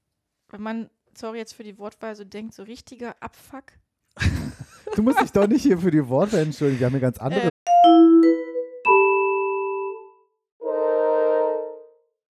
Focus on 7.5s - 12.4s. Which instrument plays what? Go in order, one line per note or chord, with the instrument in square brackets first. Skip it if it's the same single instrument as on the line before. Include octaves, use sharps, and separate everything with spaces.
[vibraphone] F5
E4
B4
[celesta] G4 A4 A5 B5 E7
[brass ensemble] D#4 A4 A#4 C5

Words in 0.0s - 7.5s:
wenn man, sorry jetzt für die Wortwahl, so denkt, so richtiger Abfuck. Du musst dich doch nicht hier für die Worte entschuldigen, wir haben hier ganz andere